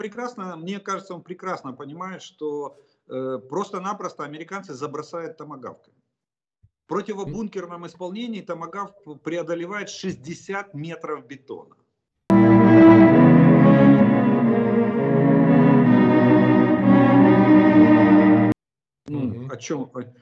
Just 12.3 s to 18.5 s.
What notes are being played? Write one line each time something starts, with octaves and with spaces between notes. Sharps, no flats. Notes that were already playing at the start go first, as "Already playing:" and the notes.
Already playing: A#2 G3 E4
E4
C#3 E3 G#3 B3
C#4
A#2 G#3 B3
A#3
C#3 E3 G#3
B3
B2 G3 D#4
B2 G3 C#4
D#4
A#2 G3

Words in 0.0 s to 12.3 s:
прекрасно, мне кажется, он прекрасно понимает, что э, просто-напросто американцы забросают томогавками. В противобункерном исполнении томогавк преодолевает 60 метров бетона.